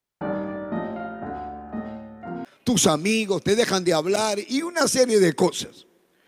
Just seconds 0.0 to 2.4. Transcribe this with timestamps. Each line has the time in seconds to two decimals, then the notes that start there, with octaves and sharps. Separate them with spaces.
0.21 A1 G2 D#3 D5
0.47 D5
0.72 A1 A2 F3 A3 D#5
0.96 F5
1.22 D2 D3 A3
1.73 A2 A3 D#5
2.23 C3 F3 A#3 F5